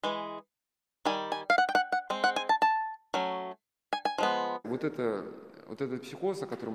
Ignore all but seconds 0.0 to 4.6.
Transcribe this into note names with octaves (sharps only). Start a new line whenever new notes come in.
E3 G#3
D#3 G3 G#5
G#5
F5
F#5
G5
F#5
F#5
G#3 C4
F#5
G#5
A5
A5
F#3 A3 C#4
G#5
G#5
F3 G#3 B3